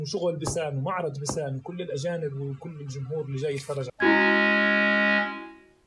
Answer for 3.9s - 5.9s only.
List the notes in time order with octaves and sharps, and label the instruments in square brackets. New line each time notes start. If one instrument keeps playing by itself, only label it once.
[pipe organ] G#3 C#4 [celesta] E4 F#4 G#6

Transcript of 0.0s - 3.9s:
وشغل بسان ومعرض بسان وكل الأجانب وكل الجمهور اللي جاي يتفرج